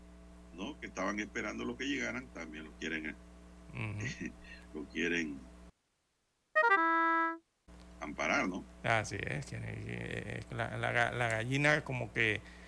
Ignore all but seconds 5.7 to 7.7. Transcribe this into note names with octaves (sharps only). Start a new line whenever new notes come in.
D#5
A#4
G4
E4